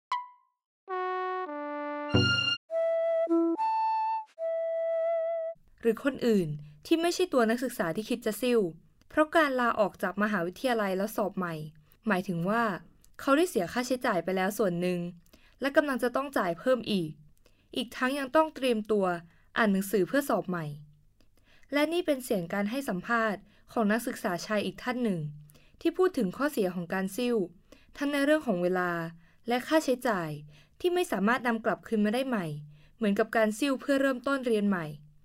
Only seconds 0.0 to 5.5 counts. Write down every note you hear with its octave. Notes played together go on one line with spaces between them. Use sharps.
B5 C6
F#4
D4
G2 B2 F6
E5
E4
A5
E5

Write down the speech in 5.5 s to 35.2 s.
หรือคนอื่นที่ไม่ใช่ตัวนักศึกษาที่คิดจะซิ่วเพราะการลาออกจากมหาวิทยาลัยแล้วสอบใหม่หมายถึงว่าเขาได้เสียค่าใช้จ่ายไปแล้วส่วนหนึ่งและกำลังจะต้องจ่ายเพิ่มอีกอีกทั้งยังต้องเตรียมตัวอ่านหนังสือเพื่อสอบใหม่และนี่เป็นเสียงการให้สัมภาษณ์ของนักศึกษาชายอีกท่านหนึ่งที่พูดถึงข้อเสียของการซิ่วทั้งในเรื่องของเวลาและค่าใช้จ่ายที่ไม่สามารถนำกลับคืนมาได้ใหม่เหมือนกับการซิ่วเพื่อเริ่มต้นเรียนใหม่